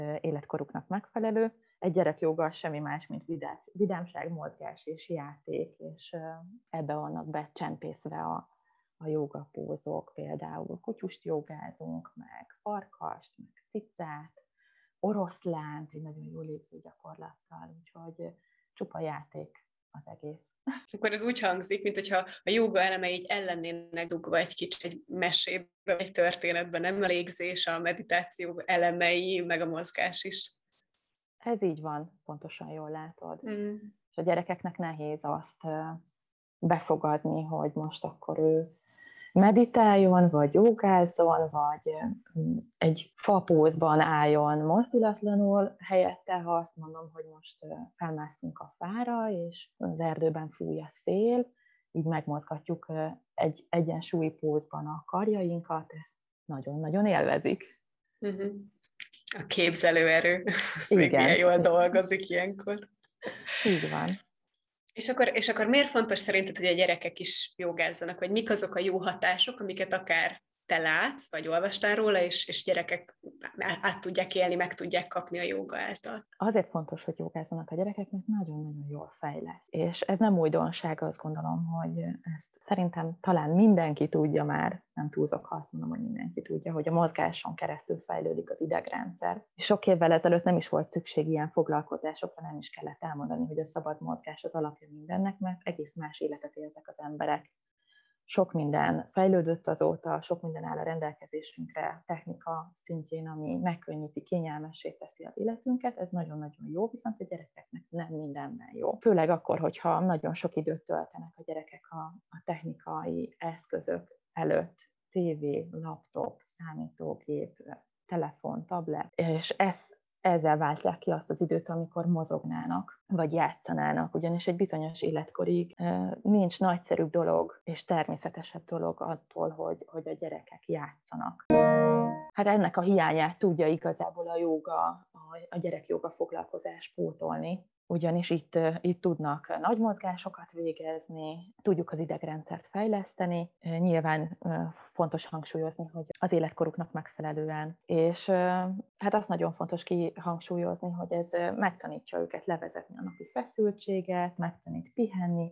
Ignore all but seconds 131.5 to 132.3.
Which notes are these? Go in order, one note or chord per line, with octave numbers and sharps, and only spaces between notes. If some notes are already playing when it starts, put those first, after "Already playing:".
Already playing: D#3 F#3 A#3 D#4